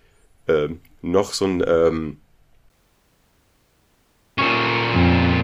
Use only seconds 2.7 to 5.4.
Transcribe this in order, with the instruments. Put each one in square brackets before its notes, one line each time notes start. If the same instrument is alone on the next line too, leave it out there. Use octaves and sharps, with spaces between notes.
[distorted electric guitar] A#2 C#4
[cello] F2